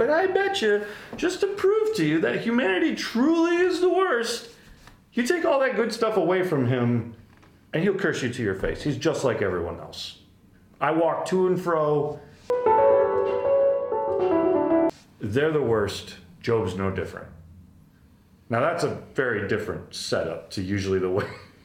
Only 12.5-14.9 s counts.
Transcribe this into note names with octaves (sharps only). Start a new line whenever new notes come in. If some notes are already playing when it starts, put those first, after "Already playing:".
Already playing: B4
A4
C#5
G4
A4
B4
B4
C#5
C#5
A4
G4
F#4
E4
F#4
D4
E4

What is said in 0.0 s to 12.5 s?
But I bet you, just to prove to you that humanity truly is the worst, you take all that good stuff away from him, and he'll curse you to your face. He's just like everyone else. I walk to and fro.